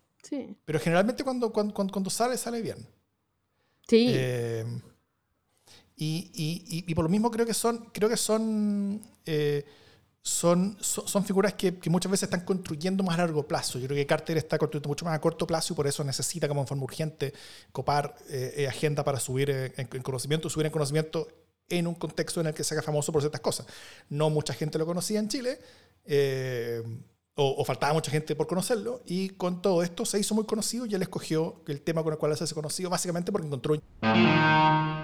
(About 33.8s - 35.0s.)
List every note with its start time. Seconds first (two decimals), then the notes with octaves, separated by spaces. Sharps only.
34.03 A2
34.14 F3
34.26 D#3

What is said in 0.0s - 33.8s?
Sí. Pero generalmente cuando, cuando, cuando, cuando sale, sale bien. Sí. Eh, y, y- y- y por lo mismo creo que son, creo que son, eh, son, son, figuras que, muchas veces están construyendo más a largo plazo. Yo creo que Carter está construyendo mucho más a corto plazo y por eso necesita como en forma urgente copar eh, eh, agenda para subir en, en conocimiento, subir en conocimiento en un contexto en el que se haga famoso por ciertas cosas. No mucha gente lo conocía en Chile. eh, o, o faltaba mucha gente por conocerlo, y con todo esto se hizo muy conocido y él escogió el tema con el cual se hace conocido básicamente porque encontró un